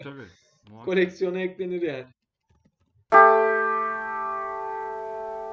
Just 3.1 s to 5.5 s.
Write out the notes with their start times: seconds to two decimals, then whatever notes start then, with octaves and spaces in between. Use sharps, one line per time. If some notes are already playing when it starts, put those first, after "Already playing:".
3.12 A3 G4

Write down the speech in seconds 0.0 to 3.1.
tabii. Koleksiyona eklenir yani.